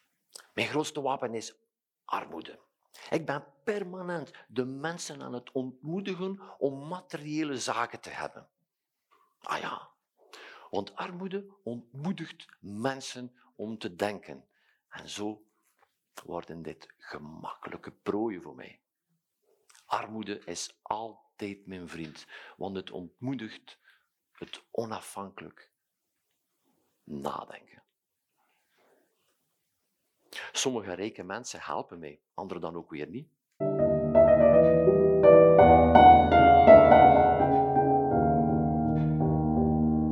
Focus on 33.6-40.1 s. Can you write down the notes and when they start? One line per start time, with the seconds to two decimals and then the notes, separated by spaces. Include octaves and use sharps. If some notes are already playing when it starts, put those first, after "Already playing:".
Already playing: D3 G3 E5
33.79 D#2 D#5
34.15 D#2 E5
34.28 D#5
34.40 D5
34.51 E3 D#5
34.87 G3
35.23 E3 D5
35.59 E2 F#5
35.95 D2 F#5
36.31 C#3 F5
36.67 D2 E5
36.85 F5
36.91 F#5
37.04 C#3
37.16 F#5
37.40 C#3 G5
37.76 C#3 G5
38.11 D#2 F5
38.48 D#2
38.84 D#3
39.20 D#2
39.56 D#2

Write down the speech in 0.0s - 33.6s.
Mijn grootste wapen is armoede. Ik ben permanent de mensen aan het ontmoedigen om materiële zaken te hebben. Ah ja, want armoede ontmoedigt mensen om te denken. En zo worden dit gemakkelijke prooien voor mij. Armoede is altijd mijn vriend, want het ontmoedigt het onafhankelijk nadenken. Sommige rijke mensen helpen mij, anderen dan ook weer niet.